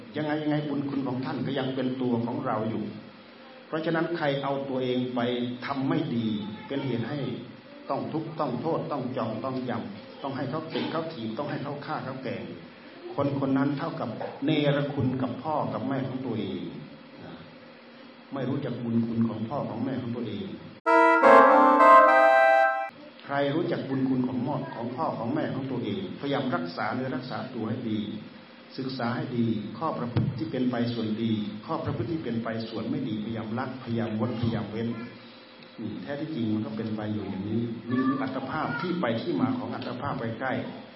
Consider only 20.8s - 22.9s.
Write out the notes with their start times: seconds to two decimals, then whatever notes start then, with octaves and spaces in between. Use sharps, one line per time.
20.87 E4 A#4 E5
21.23 A3 A#3 C4 C#4 C5 C#5
21.49 C4 D4
21.79 D#4 C5 E5
22.08 E5 G5